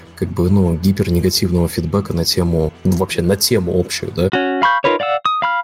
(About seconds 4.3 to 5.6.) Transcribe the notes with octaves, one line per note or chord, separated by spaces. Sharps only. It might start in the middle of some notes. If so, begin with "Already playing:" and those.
C#4 F#4
F5 B5 C#6 G6
D#4 F4 A#4 B4 C#5
D5 F5 F#5 E6
D#6
F5 B5 F6